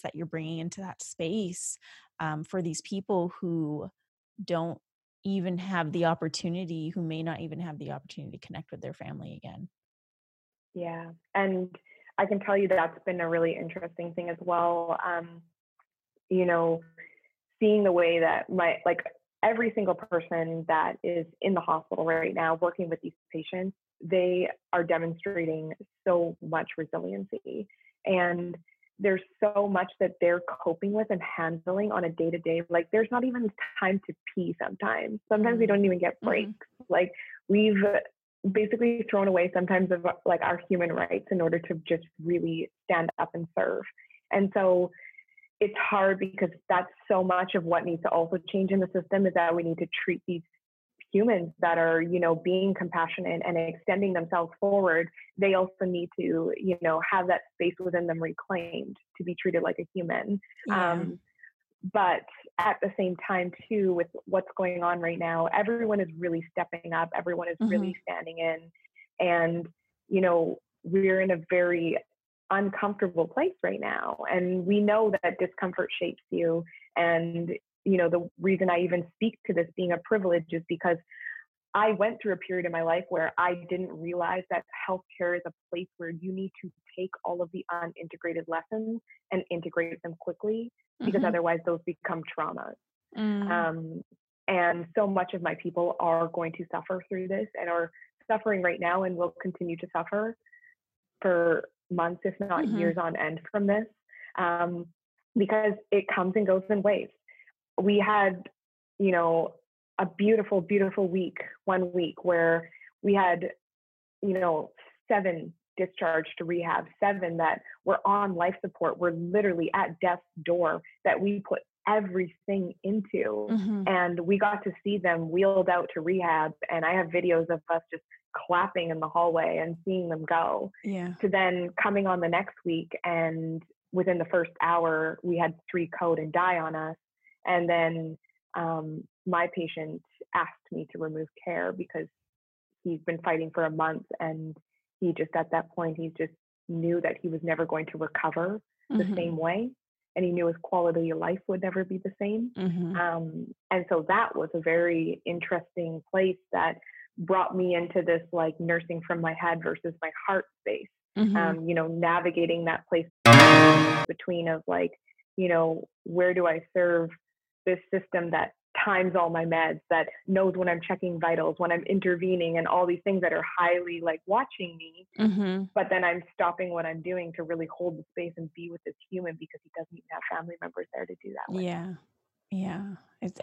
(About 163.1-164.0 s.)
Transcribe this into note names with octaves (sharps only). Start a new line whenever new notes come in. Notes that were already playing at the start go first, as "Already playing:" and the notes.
A#2
C#3
D#3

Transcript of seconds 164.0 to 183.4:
between of like you know where do i serve this system that times all my meds that knows when i'm checking vitals when i'm intervening and all these things that are highly like watching me Mhm. but then i'm stopping what i'm doing to really hold the space and be with this human because he doesn't even have family members there to do that with. Yeah. Yeah. It's